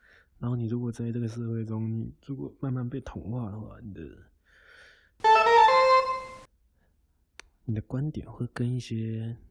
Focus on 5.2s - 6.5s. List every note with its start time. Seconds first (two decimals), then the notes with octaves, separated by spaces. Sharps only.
5.24 A4
5.35 E5
5.46 A#4
5.57 A5
5.68 C5